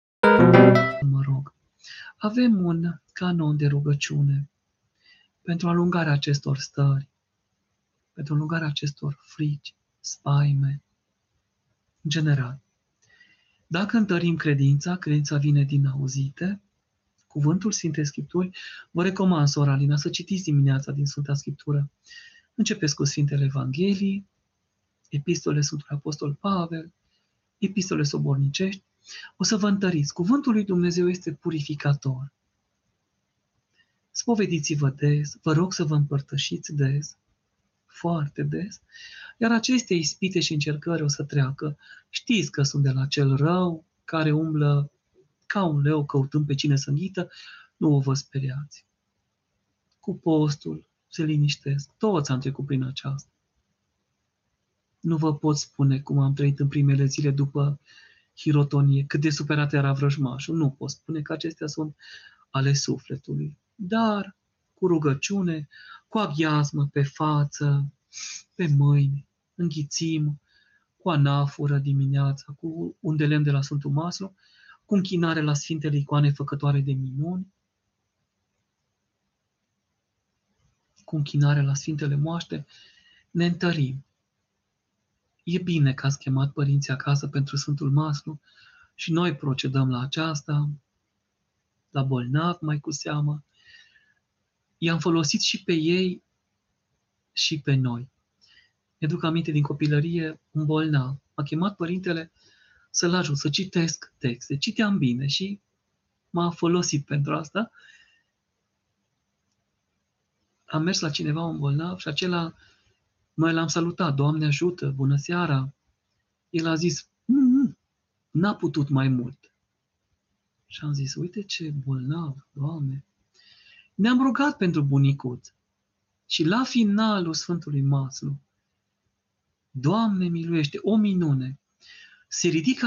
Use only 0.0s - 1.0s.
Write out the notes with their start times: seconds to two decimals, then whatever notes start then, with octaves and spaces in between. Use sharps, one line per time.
0.23 G#3 A#4 B4
0.39 B2 F3
0.53 B2 G3 C4
0.75 E5